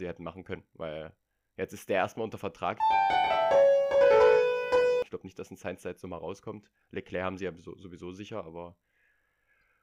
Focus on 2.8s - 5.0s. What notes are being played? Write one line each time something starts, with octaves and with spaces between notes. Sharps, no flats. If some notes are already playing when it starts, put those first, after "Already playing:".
Already playing: A5
G5
F#5
F#5
E5
C#5
C#5
B4
A4
B4
B4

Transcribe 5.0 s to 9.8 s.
Ich glaube nicht, dass ein Science Zeit so mal rauskommt. Leclerc haben sie ja sowieso sicher, aber